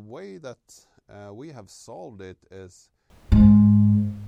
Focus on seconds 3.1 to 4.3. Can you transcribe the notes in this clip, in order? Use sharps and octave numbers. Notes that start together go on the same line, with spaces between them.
G#2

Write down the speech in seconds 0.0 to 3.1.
way that uh, we have solved it is